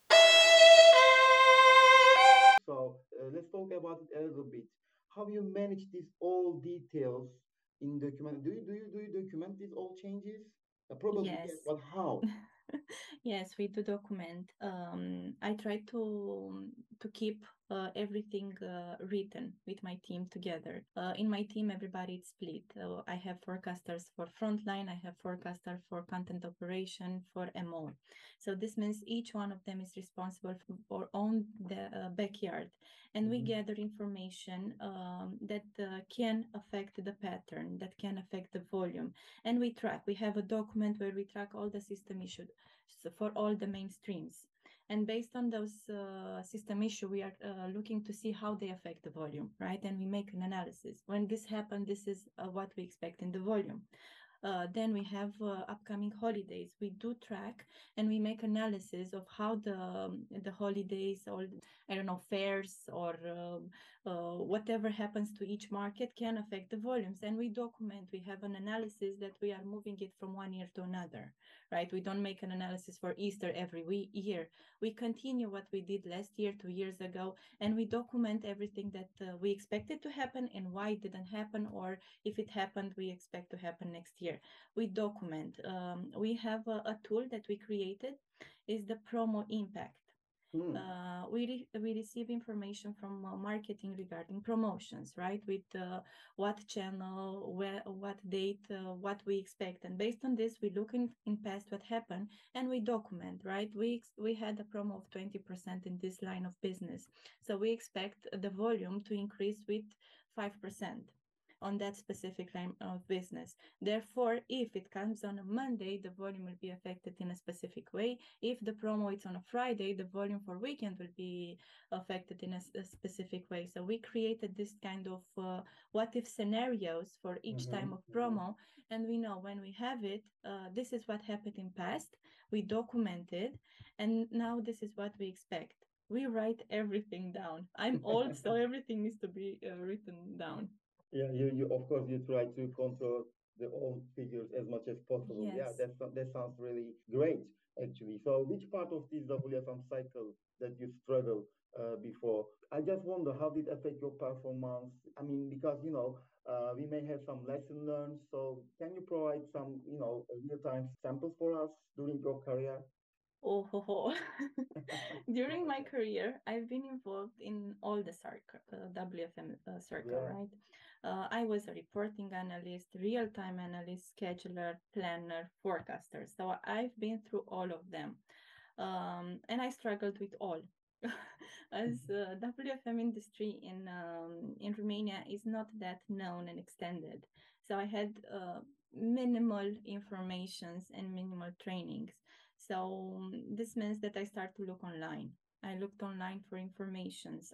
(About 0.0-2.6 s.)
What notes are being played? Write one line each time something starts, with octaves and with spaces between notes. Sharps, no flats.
E5
C5
G5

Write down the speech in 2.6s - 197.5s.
So uh, let's talk about it a little bit. How you manage these all details in document? Do you do you do you document these all changes? Uh, probably yes. yes, but how? yes, we do document. Um, I try to to keep uh, everything uh, written with my team together. Uh, in my team, everybody is split. I have forecasters for frontline, I have forecaster for content operation, for MO. So this means each one of them is responsible for own the uh, backyard, and mm-hmm. we gather information um, that uh, can affect the pattern, that can affect the volume, and we track. We have a document where we track all the system issues for all the mainstreams. And based on those uh, system issue, we are uh, looking to see how they affect the volume, right? And we make an analysis. When this happened, this is uh, what we expect in the volume. Uh, then we have uh, upcoming holidays. We do track and we make analysis of how the um, the holidays or I don't know fairs or um, uh, whatever happens to each market can affect the volumes. And we document. We have an analysis that we are moving it from one year to another, right? We don't make an analysis for Easter every week, year. We continue what we did last year, two years ago, and we document everything that uh, we expected to happen and why it didn't happen, or if it happened, we expect to happen next year here. We document. Um, we have a, a, tool that we created is the promo impact. Mm. Uh, we re we receive information from uh, marketing regarding promotions, right? With uh, what channel, where, what date, uh, what we expect, and based on this, we look in, in past what happened and we document, right? We we had a promo of twenty percent in this line of business, so we expect the volume to increase with five percent on that specific line of business. Therefore, if it comes on a Monday, the volume will be affected in a specific way. If the promo is on a Friday, the volume for weekend will be affected in a, a specific way. So we created this kind of uh, what if scenarios for each mm-hmm. time of promo, and we know when we have it, uh, this is what happened in past. We documented, and now this is what we expect we write everything down. I'm old, so everything needs to be uh, written down. Yeah, you, you of course you try to control the old figures as much as possible. Yes. Yeah, that that sounds really great actually. So which part of this WFM cycle that you struggle uh, before? I just wonder how did it affect your performance? I mean, because you know uh, we may have some lesson learned. So can you provide some you know real time samples for us during your career? Oh, ho, ho. during my career, I've been involved in all the circle, uh, WFM uh, circle, Yeah. right? Uh, I was a reporting analyst, real time analyst, scheduler, planner, forecaster. So I've been through all of them. Um, and I struggled with all. As uh, WFM industry in um, in Romania is not that known and extended, so I had uh, minimal informations and minimal trainings. So um, this means that I start to look online. I looked online for informations.